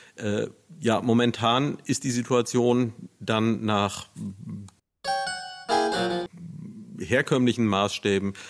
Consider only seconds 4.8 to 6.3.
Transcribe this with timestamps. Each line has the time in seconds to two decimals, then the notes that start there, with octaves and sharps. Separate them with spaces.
5.05 C#5 G5
5.27 F#5
5.69 A#3 E4 G#4 G5 G#5
5.92 A#2 F#3 F#4 C5
6.10 F3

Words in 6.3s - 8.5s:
herkömmlichen Maßstäben